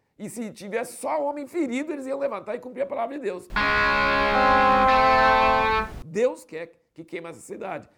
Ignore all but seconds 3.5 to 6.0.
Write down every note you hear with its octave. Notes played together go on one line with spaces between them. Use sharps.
G#3 C#4
C4
A3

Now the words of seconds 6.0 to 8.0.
Deus quer que queima essa cidade.